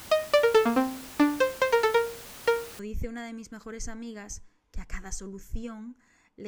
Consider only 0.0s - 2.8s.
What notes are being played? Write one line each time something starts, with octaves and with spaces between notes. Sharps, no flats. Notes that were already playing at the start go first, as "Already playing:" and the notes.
D#5
D5
A#4
A4
A#3
C4
D4
C5
C5
A#4
A4
A#4
A#4